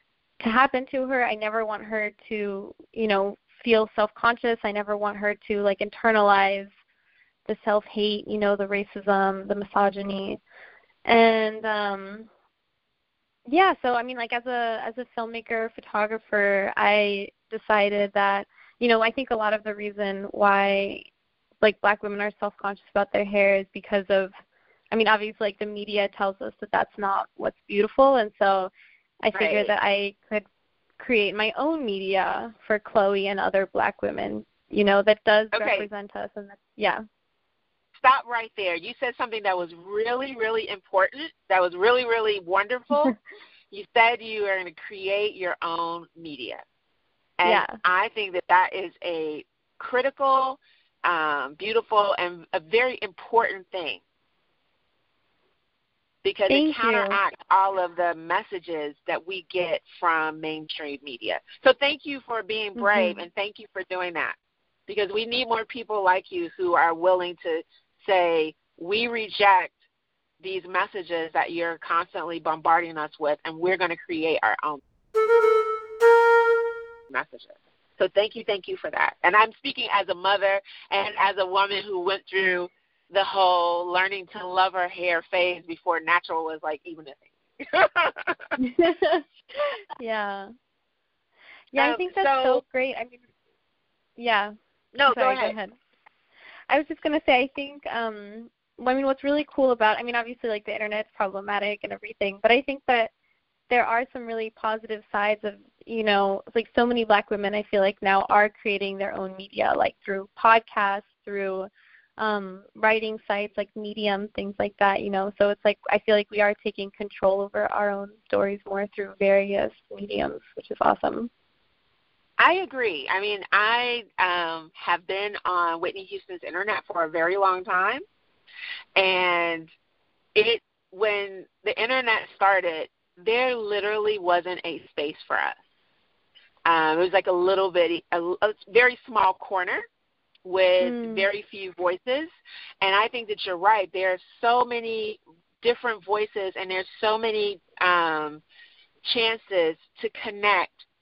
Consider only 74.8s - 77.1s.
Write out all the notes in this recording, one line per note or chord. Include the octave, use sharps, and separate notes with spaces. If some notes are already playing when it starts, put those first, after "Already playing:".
A4
A#4
A4
A#4